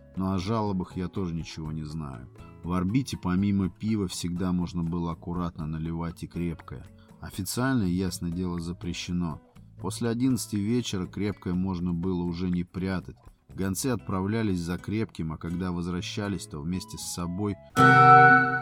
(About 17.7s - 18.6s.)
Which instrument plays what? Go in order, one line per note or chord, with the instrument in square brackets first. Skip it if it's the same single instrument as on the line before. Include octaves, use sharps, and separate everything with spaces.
[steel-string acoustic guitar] D#2 C3 A#4 [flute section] F#5 E6 F#6